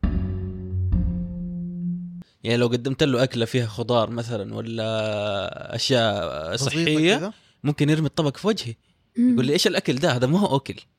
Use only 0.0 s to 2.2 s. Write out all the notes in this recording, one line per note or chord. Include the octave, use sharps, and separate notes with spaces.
F#2
F3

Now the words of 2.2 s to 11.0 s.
يعني لو قدمت له أكلة فيها خضار مثلا ولا أشياء صحية. ممكن يرمي الطبق في وجهي. يقول لي إيش الأكل ده؟ هذا ما هو أكل.